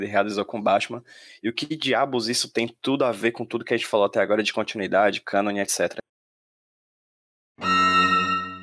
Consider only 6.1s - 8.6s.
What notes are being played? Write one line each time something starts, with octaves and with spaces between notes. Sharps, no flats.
F#2 E6 F6 A#6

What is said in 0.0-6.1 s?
ele realizou com Batman e o que diabos isso tem tudo a ver com tudo que a gente falou até agora de continuidade, canon, etc.